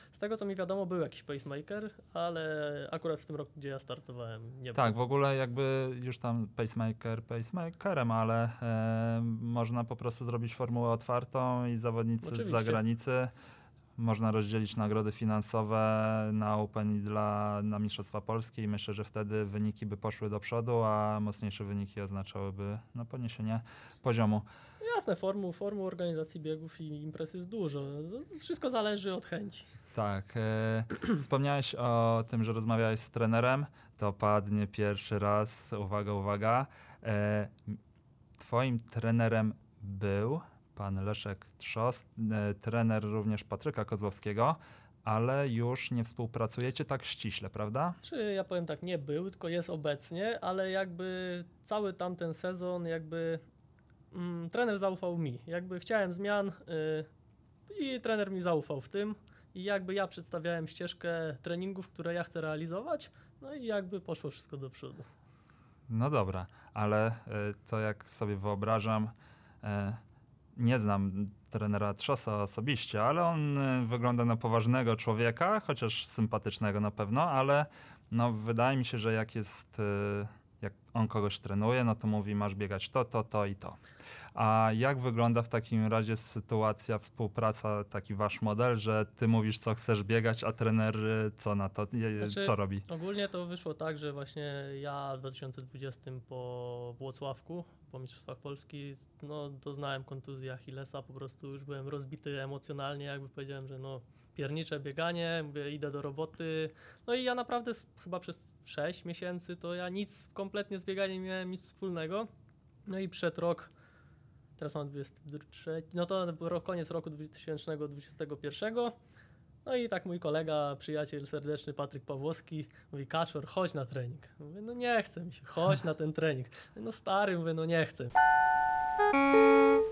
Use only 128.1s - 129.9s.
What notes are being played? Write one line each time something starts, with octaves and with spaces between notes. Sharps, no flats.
F#5 A5 F#6
G#4
C#4 D7
A4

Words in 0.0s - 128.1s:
Z tego co mi wiadomo, był jakiś pacemaker, ale akurat w tym roku, gdzie ja startowałem, nie Tak, w ogóle jakby już tam pacemaker pacemakerem, ale e, można po prostu zrobić formułę otwartą i zawodnicy z Oczywiście. zagranicy można rozdzielić nagrody finansowe na Open i dla, na Mistrzostwa Polski i myślę, że wtedy wyniki by poszły do przodu, a mocniejsze wyniki oznaczałyby no, podniesienie poziomu. Jasne, formuł, formuł organizacji biegów i imprez jest dużo. Wszystko zależy od chęci. Tak. E, wspomniałeś o tym, że rozmawiałeś z trenerem. To padnie pierwszy raz. Uwaga, uwaga. E, twoim trenerem był pan Leszek Trzos, e, trener również Patryka Kozłowskiego, ale już nie współpracujecie tak ściśle, prawda? Czy ja powiem tak, nie był, tylko jest obecnie, ale jakby cały tamten sezon jakby mm, trener zaufał mi. Jakby chciałem zmian y, i trener mi zaufał w tym. I jakby ja przedstawiałem ścieżkę treningów, które ja chcę realizować, no i jakby poszło wszystko do przodu. No dobra, ale e, to jak sobie wyobrażam, e, nie znam trenera Trzosa osobiście, ale on e, wygląda na poważnego człowieka, chociaż sympatycznego na pewno, ale no wydaje mi się, że jak jest, jak on kogoś trenuje, no to mówi masz biegać to, to, to i to. A jak wygląda w takim razie sytuacja, współpraca, taki wasz model, że ty mówisz co chcesz biegać, a trener e, co na to, e, Znaczy- co robi? Ogólnie to wyszło tak, że właśnie ja w 2020 po Włocławku, po Mistrzostwach Polski, no doznałem kontuzji Achillesa, po prostu już byłem rozbity emocjonalnie, jakby powiedziałem, że no piernicze bieganie, mówię idę do roboty, no i ja naprawdę chyba przez 6 miesięcy to ja nic kompletnie z bieganiem nie miałem nic wspólnego, no i przed rok, teraz mam 23, no to ro- koniec roku 2021, no i tak mój kolega, przyjaciel serdeczny Patryk Pawłowski mówi, Kaczor, chodź na trening. Mówię, no nie chce mi się, chodź na ten trening. Mówię, No stary, mówię, no nie chce